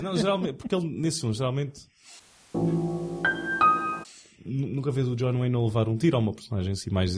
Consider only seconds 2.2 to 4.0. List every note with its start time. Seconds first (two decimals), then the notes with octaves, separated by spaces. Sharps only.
2.54 A1 A2 F3
3.25 G6
3.61 D#6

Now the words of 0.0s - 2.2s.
Não, geralmente, porque ele, nesse filme, geralmente,